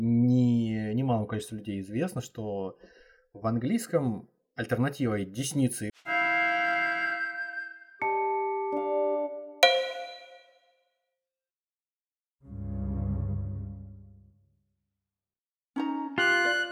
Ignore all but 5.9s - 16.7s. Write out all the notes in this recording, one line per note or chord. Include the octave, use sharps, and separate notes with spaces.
E4 F5 G6
G4 D#5 A5 C#7
D4 F5
C5 F5 D7
C#2 G2 C#3
C#4 D#4 A#5
F4 G4 F#6
D5